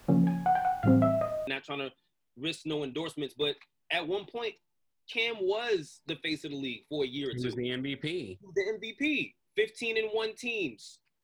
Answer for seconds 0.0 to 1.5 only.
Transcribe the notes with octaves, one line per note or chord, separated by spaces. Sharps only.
C#3 F3 A#3 C#4
G#5
F#5
G5
F#5
A2 E3 G3 C4 F5
E5
D#5